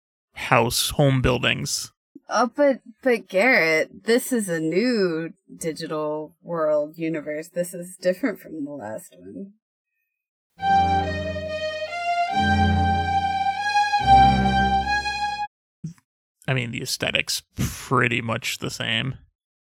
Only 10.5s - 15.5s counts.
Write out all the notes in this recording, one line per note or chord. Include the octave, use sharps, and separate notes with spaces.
F2 D3 G3 G5
D#5
D#5
F5
F2 D3 G#3 G5
G5
G#5
C2 A#2 G3 G5
G5
G#5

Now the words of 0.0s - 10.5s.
house home buildings. Oh, but but Garrett, this is a new digital world universe. This is different from the last one.